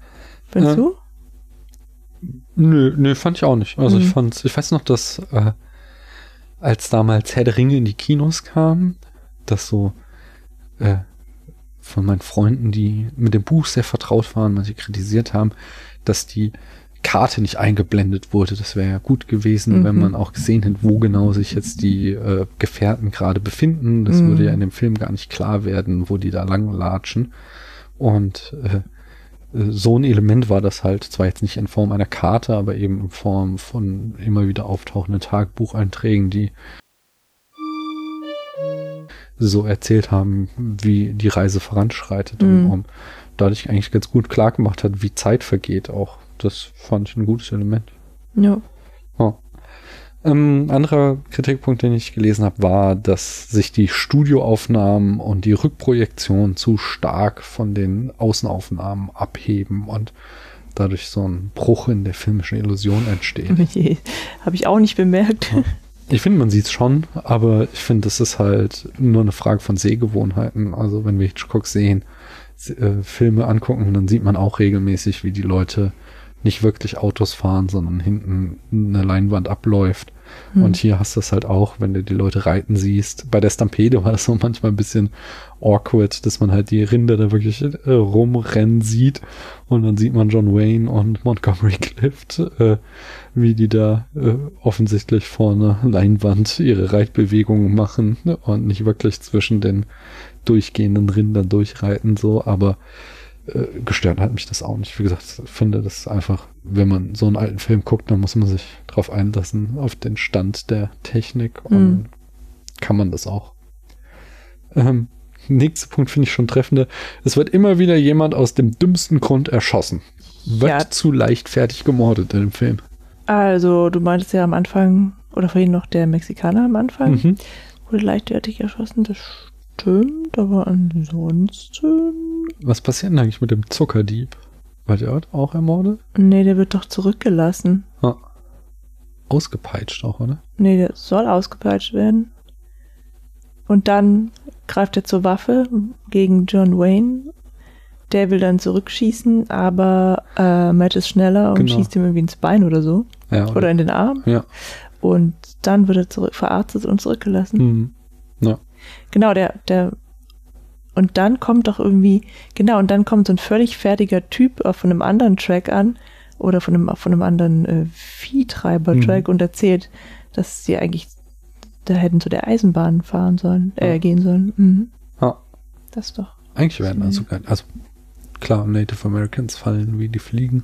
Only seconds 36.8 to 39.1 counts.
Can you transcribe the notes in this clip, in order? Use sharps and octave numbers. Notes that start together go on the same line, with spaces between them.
D#4 D6
D5
D#3 C#5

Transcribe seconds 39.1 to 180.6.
so erzählt haben, wie die Reise voranschreitet und, Mhm. und dadurch eigentlich ganz gut klar gemacht hat, wie Zeit vergeht auch. Das fand ich ein gutes Element. Ja. Ja. Ähm, anderer Kritikpunkt, den ich gelesen habe, war, dass sich die Studioaufnahmen und die Rückprojektion zu stark von den Außenaufnahmen abheben und dadurch so ein Bruch in der filmischen Illusion entsteht. Habe ich auch nicht bemerkt. Ich finde, man sieht es schon, aber ich finde, das ist halt nur eine Frage von Sehgewohnheiten. Also wenn wir Hitchcock sehen, äh, Filme angucken, dann sieht man auch regelmäßig, wie die Leute nicht wirklich Autos fahren, sondern hinten eine Leinwand abläuft. Hm. Und hier hast du es halt auch, wenn du die Leute reiten siehst. Bei der Stampede war das so manchmal ein bisschen awkward, dass man halt die Rinder da wirklich äh, rumrennen sieht. Und dann sieht man John Wayne und Montgomery Clift, äh, wie die da äh, offensichtlich vor einer Leinwand ihre Reitbewegungen machen und nicht wirklich zwischen den durchgehenden Rindern durchreiten, so, aber äh, gestört hat mich das auch nicht. Wie gesagt, ich finde das einfach, wenn man so einen alten Film guckt, dann muss man sich drauf einlassen, auf den Stand der Technik und Mhm. kann man das auch. Ähm, nächster Punkt finde ich schon treffender. Es wird immer wieder jemand aus dem dümmsten Grund erschossen. Wird Ja. zu leichtfertig gemordet in dem Film. Also, du meintest ja am Anfang, oder vorhin noch der Mexikaner am Anfang, Mhm. wurde leichtfertig erschossen, das stimmt, aber ansonsten. Was passiert denn eigentlich mit dem Zuckerdieb? War der auch ermordet? Nee, der wird doch zurückgelassen. Ah. Ausgepeitscht auch, oder? Nee, der soll ausgepeitscht werden. Und dann greift er zur Waffe gegen John Wayne. Der will dann zurückschießen, aber äh, Matt ist schneller und Genau. schießt ihm irgendwie ins Bein oder so. Ja, Oder in den Arm. ja. Und dann wird er zurück, verarztet und zurückgelassen. Mhm. Genau, der, der. Und dann kommt doch irgendwie, genau, und dann kommt so ein völlig fertiger Typ auf von einem anderen Track an oder von einem, von einem anderen äh, Viehtreiber-Track Mhm. und erzählt, dass sie eigentlich da hätten zu der Eisenbahn fahren sollen, äh, Ja. gehen sollen. Mhm. Ja. Das doch. Eigentlich werden also, also klar, Native Americans fallen wie die Fliegen.